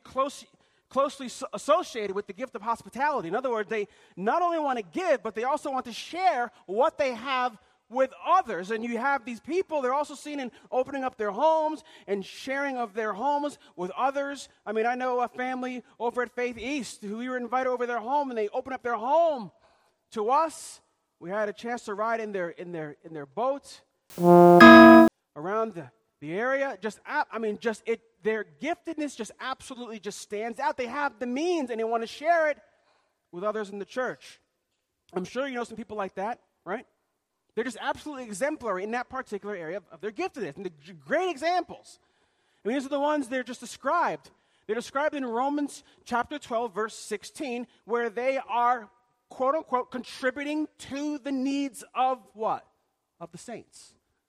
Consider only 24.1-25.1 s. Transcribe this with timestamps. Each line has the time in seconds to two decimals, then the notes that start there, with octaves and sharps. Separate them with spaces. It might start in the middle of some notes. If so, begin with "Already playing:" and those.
24.21 F3
24.61 A#3 E4 D#6 G#6